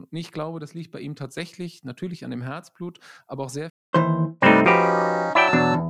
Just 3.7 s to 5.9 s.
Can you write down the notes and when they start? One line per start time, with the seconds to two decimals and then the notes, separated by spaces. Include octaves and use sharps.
3.94 D#2 E3 C5
4.42 C2 G2 G3 A3 C4 D#4 B4 D5
4.66 F3 C#4 D#4 F#4 G4 B4
5.35 F#3 E4 D5 G5 A5 E6
5.53 E2 B2 D4
5.74 E2